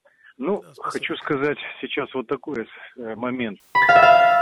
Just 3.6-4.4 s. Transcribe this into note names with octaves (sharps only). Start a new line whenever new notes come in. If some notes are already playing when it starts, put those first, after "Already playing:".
B5
A6
F5
E5
F5